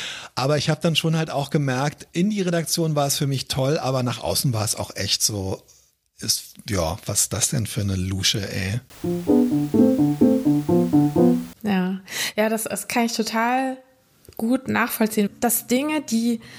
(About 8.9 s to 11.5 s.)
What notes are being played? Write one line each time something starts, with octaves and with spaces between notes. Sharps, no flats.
F3
B3 D4 G#4
D3
A3 C4
D3
A3 C4
D3
F3 B3
D3
F3 B3